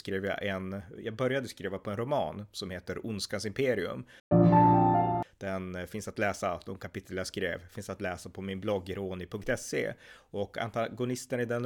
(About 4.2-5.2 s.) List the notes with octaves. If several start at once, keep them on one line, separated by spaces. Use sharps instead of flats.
A#1 A#2 F3 D5
A5
G5
F5